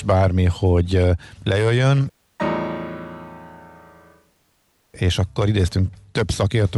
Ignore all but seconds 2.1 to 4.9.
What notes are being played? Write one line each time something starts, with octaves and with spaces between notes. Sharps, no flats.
E2 A2 F3 G3 D#4 A#5